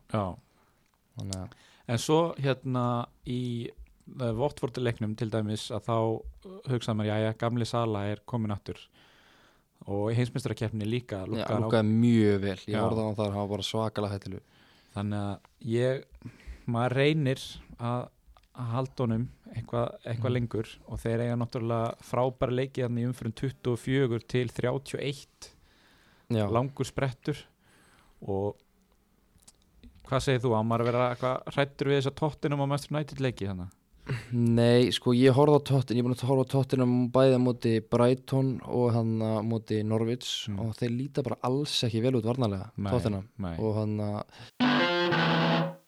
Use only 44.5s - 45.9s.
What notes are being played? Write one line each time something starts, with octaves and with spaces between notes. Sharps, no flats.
D3 B3
F4 C5
D#2 E3